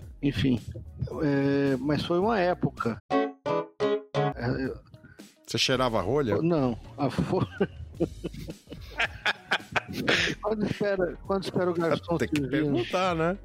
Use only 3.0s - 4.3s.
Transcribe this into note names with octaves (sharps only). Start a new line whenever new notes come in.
A3 C#4 F#4
E3 G#3 D4
G#3 C#4 G#4
D3 G#3 C#4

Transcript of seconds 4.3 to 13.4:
É, Você cheirava a rolha? não, a fo- quando, espera, quando espera o garçom Tem que perguntar, né?